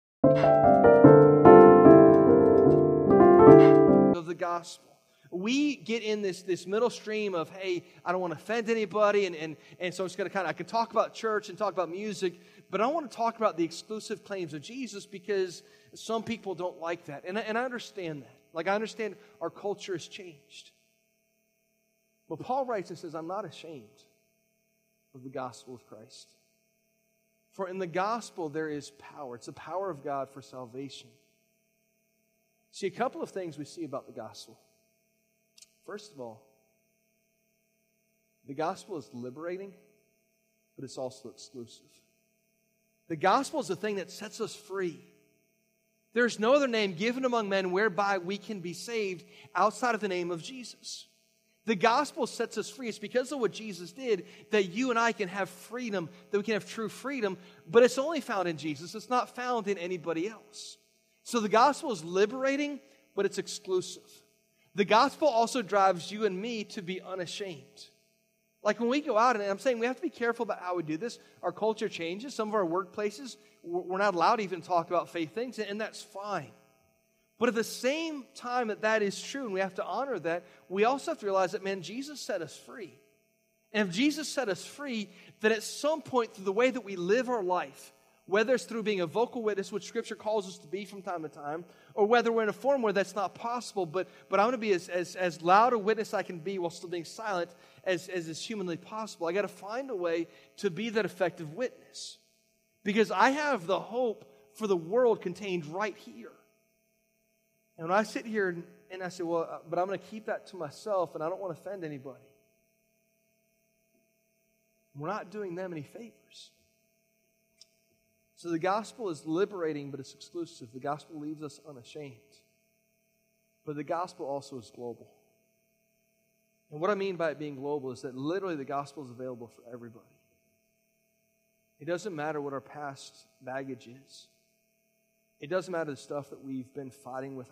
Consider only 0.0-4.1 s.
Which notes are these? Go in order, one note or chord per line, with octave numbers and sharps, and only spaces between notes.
D3 C5 E5
E5 G5
G3 C4 D5 F5
A#4 D5
D3 A4 C5
G3 C4 F4 A4
D3 E4 G4
G3 C4 A#4
A4
G4
D3 F4
G3 C4 G4
F4
A4
D3 E4 G4
G3 C4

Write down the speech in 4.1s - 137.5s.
of the gospel we get in this, this middle stream of, hey, I don't want to offend anybody. And, and, and so I'm just going to kind of, I can talk about church and talk about music, but I want to talk about the exclusive claims of Jesus because some people don't like that. And, and I understand that. Like, I understand our culture has changed. But Paul writes and says, I'm not ashamed of the gospel of Christ. For in the gospel there is power. It's the power of God for salvation. See, a couple of things we see about the gospel. First of all, the gospel is liberating, but it's also exclusive. The gospel is the thing that sets us free. There's no other name given among men whereby we can be saved outside of the name of Jesus. The gospel sets us free. It's because of what Jesus did that you and I can have freedom, that we can have true freedom, but it's only found in Jesus. It's not found in anybody else. So the gospel is liberating, but it's exclusive. The gospel also drives you and me to be unashamed. Like when we go out, and I'm saying we have to be careful about how we do this. Our culture changes. Some of our workplaces, we're not allowed to even talk about faith things, and that's fine. But at the same time that that is true, and we have to honor that, we also have to realize that, man, Jesus set us free. And if Jesus set us free, then at some point through the way that we live our life, whether it's through being a vocal witness, which Scripture calls us to be from time to time, or whether we're in a form where that's not possible, but, but I'm going to be as, as, as loud a witness I can be while still being silent as, as is humanly possible. I got to find a way to be that effective witness. Because I have the hope for the world contained right here. And when I sit here and, and I say, well, uh, but I'm going to keep that to myself and I don't want to offend anybody, we're not doing them any favors. So the gospel is liberating, but it's exclusive. The gospel leaves us unashamed. But the gospel also is global. And what I mean by it being global is that literally the gospel is available for everybody. It doesn't matter what our past baggage is. It doesn't matter the stuff that we've been fighting with